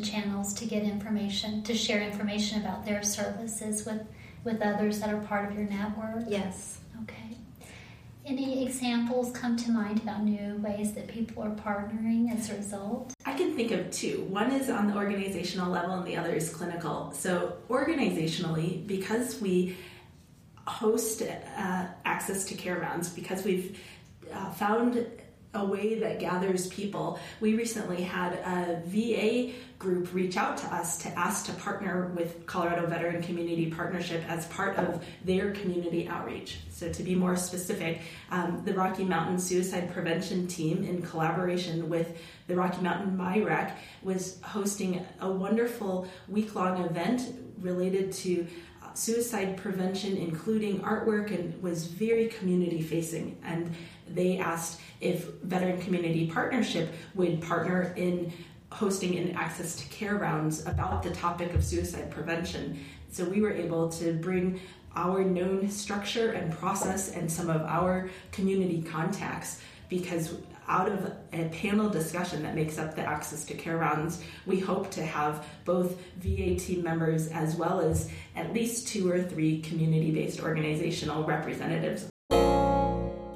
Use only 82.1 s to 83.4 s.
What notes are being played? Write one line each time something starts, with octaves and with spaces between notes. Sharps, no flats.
A#1 F3 G#3 C#4 A#4 F5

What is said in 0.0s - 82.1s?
channels to get information, to share information about their services with, with others that are part of your network. Yes. Okay. any examples come to mind about new ways that people are partnering as a result? I can think of two. One is on the organizational level, and the other is clinical. So, organizationally, because we host uh, access to care rounds, because we've uh, found a way that gathers people. We recently had a VA group reach out to us to ask to partner with Colorado Veteran Community Partnership as part of their community outreach. So, to be more specific, um, the Rocky Mountain Suicide Prevention Team, in collaboration with the Rocky Mountain MIRECC, was hosting a wonderful week long event related to suicide prevention, including artwork, and was very community facing. And they asked if Veteran Community Partnership would partner in hosting an access to care rounds about the topic of suicide prevention. So we were able to bring our known structure and process and some of our community contacts because out of a panel discussion that makes up the access to care rounds, we hope to have both VA team members as well as at least two or three community based organizational representatives